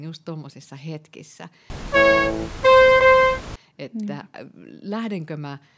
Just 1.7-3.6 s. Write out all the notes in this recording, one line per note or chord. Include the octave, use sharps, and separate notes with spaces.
A2 E3 C#5
C5
C5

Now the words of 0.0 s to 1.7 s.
just tuommoisissa hetkissä,